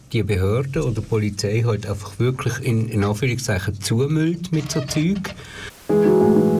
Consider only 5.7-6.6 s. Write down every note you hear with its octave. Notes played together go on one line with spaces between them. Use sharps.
E3 G#3 G#4
E3 F#3 F#4
A2 G#3 G#4
E3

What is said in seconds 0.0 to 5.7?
die Behörde oder die Polizei halt einfach wirklich in, in Anführungszeichen zumüllt mit so Zeug,